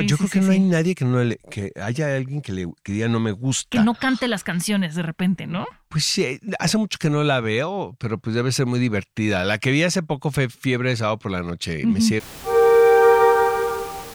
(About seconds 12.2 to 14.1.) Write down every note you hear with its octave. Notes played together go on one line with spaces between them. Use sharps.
G4 A#4 G5 D6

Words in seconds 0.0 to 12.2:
sí, Yo sí, creo que no hay nadie que no le, que haya alguien que le que diga no me gusta. Que no cante las canciones de repente, ¿no? Pues sí, hace mucho que no la veo, pero pues debe ser muy divertida. La que vi hace poco fue Fiebre de sábado por la noche y me sigue